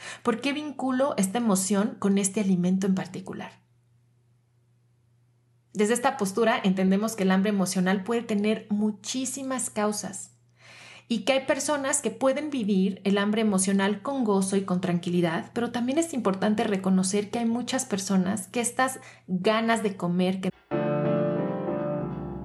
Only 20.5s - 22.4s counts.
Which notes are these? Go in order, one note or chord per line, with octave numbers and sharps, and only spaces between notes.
D3 F3 A3
A#2 F3 A3 D4
D#3 G3 C4
D3 F3 A3 D4
C2 A#2 G3